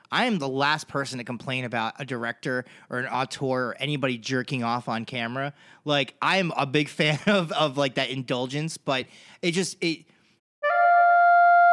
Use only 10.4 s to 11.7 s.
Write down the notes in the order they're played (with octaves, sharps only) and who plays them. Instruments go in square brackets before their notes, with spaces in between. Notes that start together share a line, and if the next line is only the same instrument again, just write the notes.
[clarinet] D5
F5